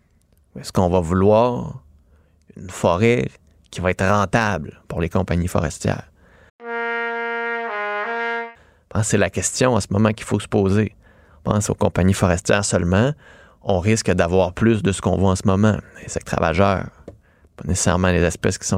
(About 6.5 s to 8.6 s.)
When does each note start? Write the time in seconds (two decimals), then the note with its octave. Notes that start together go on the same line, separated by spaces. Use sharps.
6.62 A#3
7.68 G#3
8.04 A#3